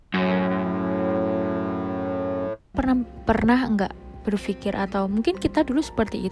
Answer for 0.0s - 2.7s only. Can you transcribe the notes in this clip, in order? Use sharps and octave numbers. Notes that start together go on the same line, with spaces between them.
F#2 A2